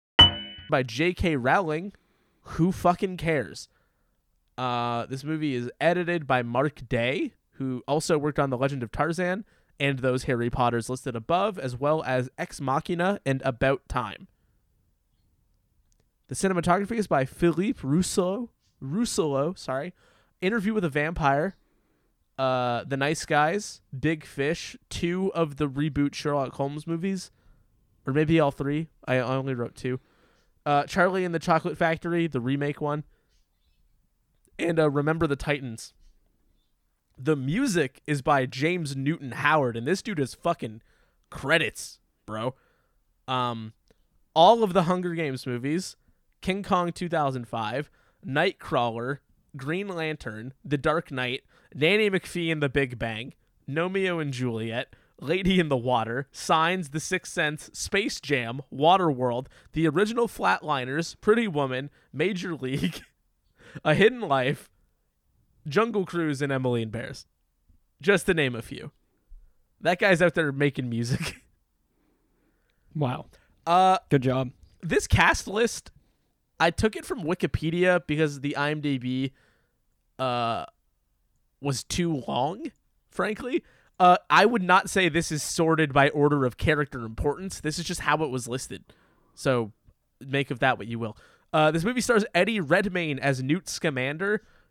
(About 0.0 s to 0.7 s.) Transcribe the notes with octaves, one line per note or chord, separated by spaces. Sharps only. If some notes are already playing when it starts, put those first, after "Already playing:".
F#7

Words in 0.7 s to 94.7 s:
by J.K. Rowling. Who fucking cares? Uh, this movie is edited by Mark Day, who also worked on The Legend of Tarzan and those Harry Potters listed above, as well as Ex Machina and About Time. The cinematography is by Philippe Rousseau. Rousselot, sorry. Interview with a Vampire. Uh, The Nice Guys, Big Fish, two of the reboot Sherlock Holmes movies, or maybe all three. I I only wrote two. Uh, Charlie and the Chocolate Factory, the remake one, and uh, Remember the Titans. The music is by James Newton Howard, and this dude is fucking credits, bro. Um, all of the Hunger Games movies, King Kong 2005, Nightcrawler, Green Lantern, The Dark Knight, Nanny McPhee and The Big Bang, Romeo and Juliet, Lady in the Water, Signs, The Sixth Sense, Space Jam, Waterworld, the original Flatliners, Pretty Woman, Major League, A Hidden Life, Jungle Cruise, and Emily in Bears. Just to name a few. That guy's out there making music. Wow. Uh, Good job. this cast list, I took it from Wikipedia because the IMDb uh was too long, frankly. Uh I would not say this is sorted by order of character importance. This is just how it was listed. So make of that what you will. Uh this movie stars Eddie Redmayne as Newt Scamander,